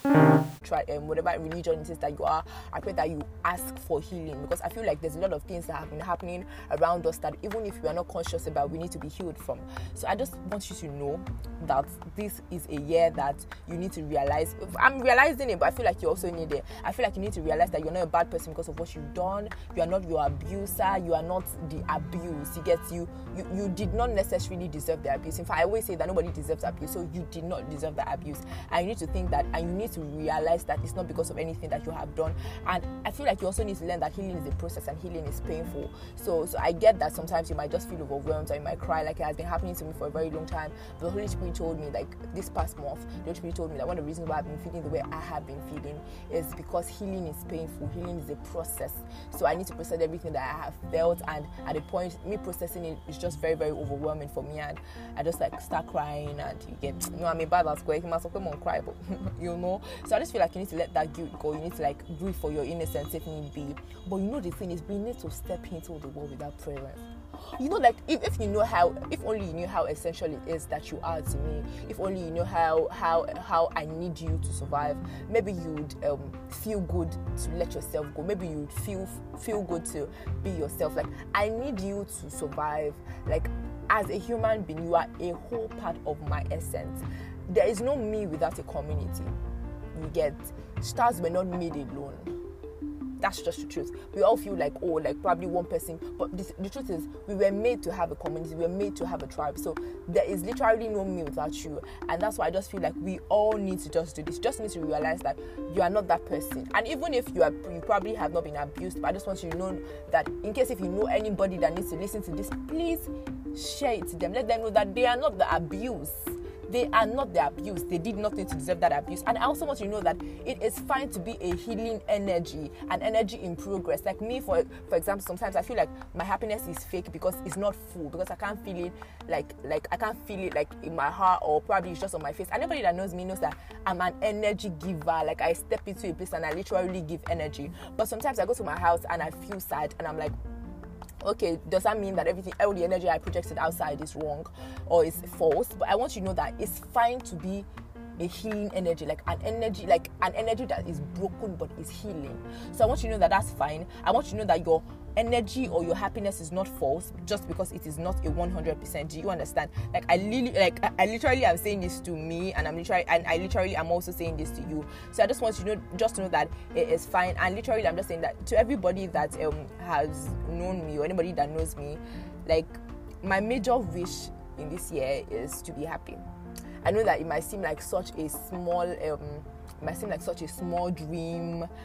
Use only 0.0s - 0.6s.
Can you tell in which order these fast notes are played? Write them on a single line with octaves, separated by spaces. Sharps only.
C#4 D4 D#3 C3